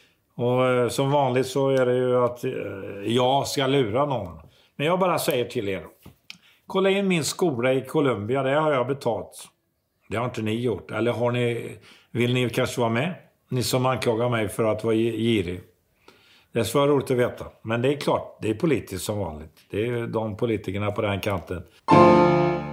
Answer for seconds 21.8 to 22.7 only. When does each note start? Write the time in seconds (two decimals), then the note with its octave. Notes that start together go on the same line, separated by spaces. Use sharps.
21.88 D2 F3 A5 C6